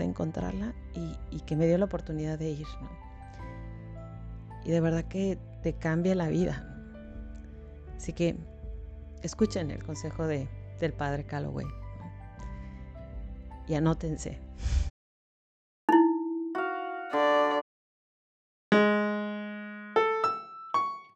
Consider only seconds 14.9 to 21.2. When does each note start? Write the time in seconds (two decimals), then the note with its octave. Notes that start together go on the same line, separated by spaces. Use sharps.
15.89 D#4 E4
16.55 F#4 F5
17.13 D3 D5
18.72 G#3
19.96 A4
20.24 E6
20.74 C#6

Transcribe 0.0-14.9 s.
de encontrarla y, que me dio la oportunidad de ir, ¿no? Y de verdad que te cambia la vida. Así que escuchen el consejo de, del padre Calloway. Y anótense.